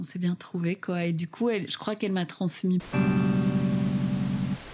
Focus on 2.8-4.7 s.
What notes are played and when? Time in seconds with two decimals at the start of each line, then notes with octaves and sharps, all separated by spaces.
2.93 C#2 F#2 B2 G3 D4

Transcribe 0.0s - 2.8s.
on s'est bien trouvé quoi. Et du coup, je crois qu'elle m'a transmis